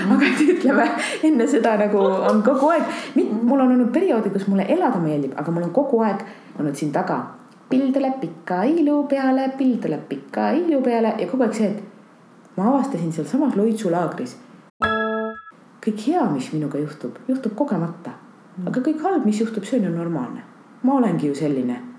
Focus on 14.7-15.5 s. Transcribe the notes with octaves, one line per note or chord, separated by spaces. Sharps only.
A3 E6 G#6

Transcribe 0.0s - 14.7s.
aga et ütleme enne seda nagu on kogu aeg, mul on olnud perioodi, kus mulle elada meeldib, aga mul on kogu aeg olnud siin taga. pill tuleb pika ilu peale, pill tuleb pika ilu peale ja kogu aeg see, et ma avastasin sealsamas Loitsu laagris.